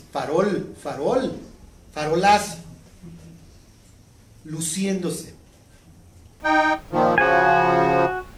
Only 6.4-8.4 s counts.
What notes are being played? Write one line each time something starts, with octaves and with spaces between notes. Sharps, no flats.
D#4 G5
A#2 D#3 F3
C#3 F3 F#4 G#5